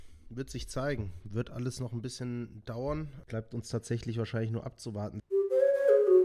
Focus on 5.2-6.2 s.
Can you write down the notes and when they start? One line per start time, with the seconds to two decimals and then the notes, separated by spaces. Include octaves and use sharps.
5.31 G4
5.51 C5
5.60 C#5
5.74 C#5
5.89 G#4
6.07 F#4